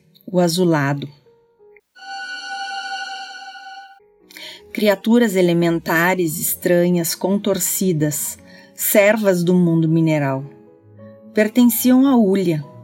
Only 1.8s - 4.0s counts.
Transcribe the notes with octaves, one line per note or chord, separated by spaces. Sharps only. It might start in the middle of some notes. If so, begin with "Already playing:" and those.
G5 F6 F#6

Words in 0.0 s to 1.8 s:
o azulado.